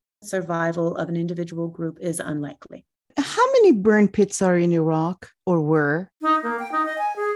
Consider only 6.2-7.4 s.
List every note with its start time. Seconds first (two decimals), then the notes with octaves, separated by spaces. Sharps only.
6.22 D#4
6.43 A#3
6.59 G5
6.72 D#4
6.86 D#5
6.98 G#5
7.16 G#4